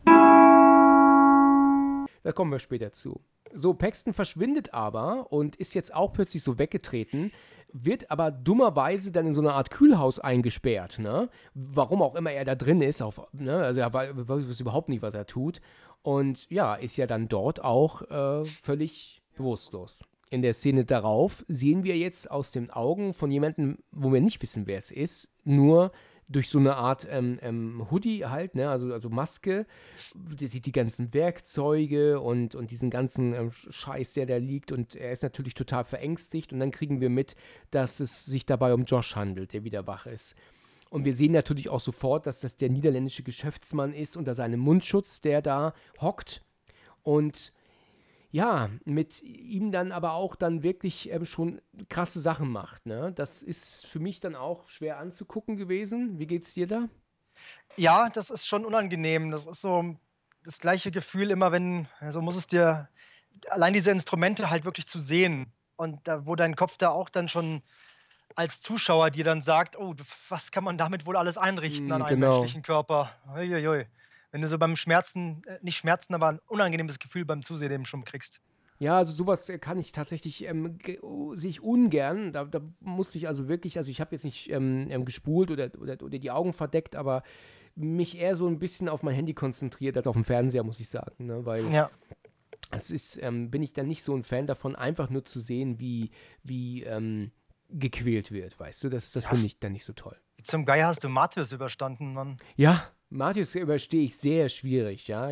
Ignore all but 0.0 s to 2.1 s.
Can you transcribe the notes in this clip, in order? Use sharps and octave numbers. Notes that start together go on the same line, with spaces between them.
C#4 E4 B5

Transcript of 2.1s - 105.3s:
Da kommen wir später zu. So, Paxton verschwindet aber und ist jetzt auch plötzlich so weggetreten, wird aber dummerweise dann in so eine Art Kühlhaus eingesperrt, ne? Warum auch immer er da drin ist, auf, ne? Also er weiß überhaupt nicht, was er tut. Und ja, ist ja dann dort auch äh, völlig bewusstlos. In der Szene darauf sehen wir jetzt aus den Augen von jemandem, wo wir nicht wissen, wer es ist, nur durch so eine Art ähm, ähm, Hoodie halt, ne, also, also Maske, der sieht die ganzen Werkzeuge und, und diesen ganzen ähm, Scheiß, der da liegt. Und er ist natürlich total verängstigt. Und dann kriegen wir mit, dass es sich dabei um Josh handelt, der wieder wach ist. Und wir sehen natürlich auch sofort, dass das der niederländische Geschäftsmann ist unter seinem Mundschutz, der da hockt. Und ja, mit ihm dann aber auch dann wirklich ähm, schon krasse Sachen macht. Ne? Das ist für mich dann auch schwer anzugucken gewesen. Wie geht's dir da? Ja, das ist schon unangenehm. Das ist so das gleiche Gefühl immer, wenn, also muss es dir, allein diese Instrumente halt wirklich zu sehen und da, wo dein Kopf da auch dann schon als Zuschauer dir dann sagt, oh, was kann man damit wohl alles einrichten an einem genau. menschlichen Körper? Uiuiui wenn du so beim Schmerzen, äh, nicht Schmerzen, aber ein unangenehmes Gefühl beim Zusehen eben schon kriegst. Ja, also sowas äh, kann ich tatsächlich ähm, sich ungern. Da, da musste ich also wirklich, also ich habe jetzt nicht ähm, ähm, gespult oder, oder, oder die Augen verdeckt, aber mich eher so ein bisschen auf mein Handy konzentriert als auf dem Fernseher, muss ich sagen. Ne? Weil ja. es ist, ähm, bin ich dann nicht so ein Fan davon, einfach nur zu sehen, wie, wie ähm, gequält wird, weißt du? Das, das finde ich dann nicht so toll. Zum Geier hast du Matthäus überstanden, Mann. Ja, Matthäus überstehe ich sehr schwierig, ja.